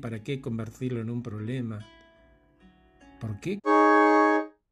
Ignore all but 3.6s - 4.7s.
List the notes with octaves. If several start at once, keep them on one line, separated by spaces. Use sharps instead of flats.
D#4 G#4 C#5 C#6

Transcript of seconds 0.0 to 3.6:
para qué convertirlo en un problema, por qué